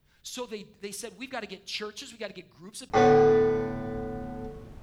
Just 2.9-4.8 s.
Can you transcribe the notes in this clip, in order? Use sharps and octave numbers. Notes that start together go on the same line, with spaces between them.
A2 D3 B3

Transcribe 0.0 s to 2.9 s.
So they, they said, We've got to get churches, we've got to get groups of